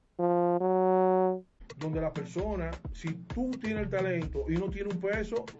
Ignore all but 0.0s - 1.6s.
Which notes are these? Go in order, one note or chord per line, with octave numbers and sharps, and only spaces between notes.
F3
F#3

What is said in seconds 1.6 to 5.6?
donde la persona, si tú tienes el talento y no tienes un peso,